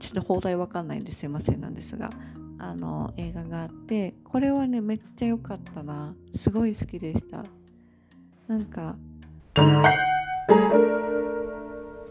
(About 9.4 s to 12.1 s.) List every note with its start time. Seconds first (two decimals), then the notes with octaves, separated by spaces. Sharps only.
9.56 G#2 D3 F7
9.84 F#5 G6 C7
10.49 G3 A3 G#4 A#5
10.70 A3 D4 A#4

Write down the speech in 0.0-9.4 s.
ちょっと放題わかんないんですいませんなんですがあの映画があってこれはねめっちゃ良かったな。すごい好きでした。なんか